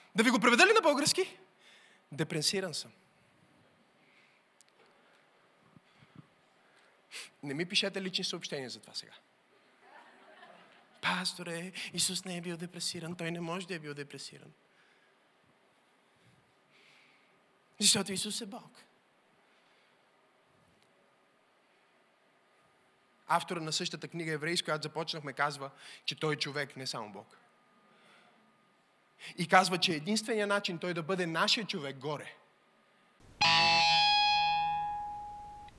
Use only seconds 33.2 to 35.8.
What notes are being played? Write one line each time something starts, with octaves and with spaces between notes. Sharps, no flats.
G#5 B5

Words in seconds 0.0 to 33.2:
Да ви го преведа ли на български? Депресиран съм. Не ми пишете лични съобщения за това сега. Пасторе, Исус не е бил депресиран. Той не може да е бил депресиран. Защото Исус е Бог. Автора на същата книга Еврейска, която започнахме, казва, че той е човек, не само Бог. И казва, че единственият начин той да бъде нашия човек горе